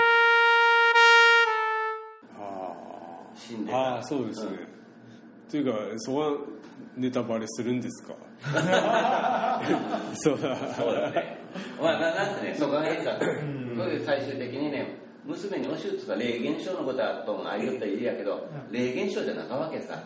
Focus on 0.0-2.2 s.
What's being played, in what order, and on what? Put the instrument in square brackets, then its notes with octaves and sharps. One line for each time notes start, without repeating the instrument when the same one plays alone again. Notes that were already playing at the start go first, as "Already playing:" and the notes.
Already playing: [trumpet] A#4
A#4
A4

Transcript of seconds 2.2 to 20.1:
あ死んでから。あああそうですね、というかそこはネタバレするんですか？そう。だそうだね。まあななんかねそこが変だったそんれで最終的にね娘にお手術が霊現象のことはとああ言ったらいいやけど霊現象じゃなかわけさ。